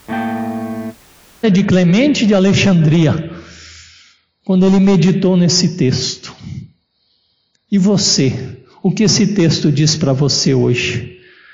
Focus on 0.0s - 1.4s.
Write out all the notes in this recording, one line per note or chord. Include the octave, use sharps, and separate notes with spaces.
A2 A3 A#3 G5